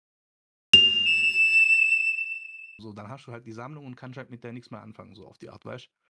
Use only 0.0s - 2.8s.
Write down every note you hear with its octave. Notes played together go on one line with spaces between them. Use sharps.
F7
E7